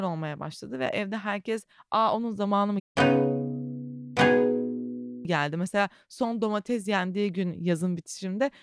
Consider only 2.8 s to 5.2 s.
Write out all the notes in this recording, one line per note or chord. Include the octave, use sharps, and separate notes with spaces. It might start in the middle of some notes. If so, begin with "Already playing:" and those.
C#3 B3 D#4
B2 B3 D#4 G#4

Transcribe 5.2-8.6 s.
geldi? Mesela son domates yendiği gün yazın bitişimde